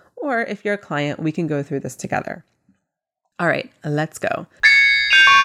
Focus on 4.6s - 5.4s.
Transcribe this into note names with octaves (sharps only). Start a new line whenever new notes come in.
G#6 A6 C7 C#7
G6 C#7 D#7 F7
C#6